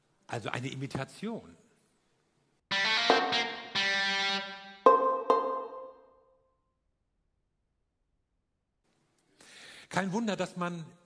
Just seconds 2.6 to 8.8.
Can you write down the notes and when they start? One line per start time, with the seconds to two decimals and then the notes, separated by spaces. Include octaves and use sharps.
2.72 G3
2.85 A3
2.97 A#3
3.09 C4 F#4
3.33 A#3
3.76 G3
4.86 C5
5.30 C5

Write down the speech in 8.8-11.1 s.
Kein Wunder, dass man